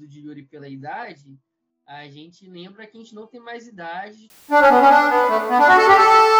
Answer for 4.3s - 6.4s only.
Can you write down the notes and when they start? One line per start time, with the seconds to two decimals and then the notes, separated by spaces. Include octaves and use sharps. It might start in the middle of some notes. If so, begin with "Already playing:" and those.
4.51 D4
4.60 C#4
4.70 B3
4.80 C#4
4.90 D4
5.09 B3
5.29 A3
5.49 B3
5.59 D4
5.68 F#4
5.78 A4
5.88 G4
5.97 A4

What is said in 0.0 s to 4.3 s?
do Diggory pela idade, a gente lembra que a gente não tem mais idade de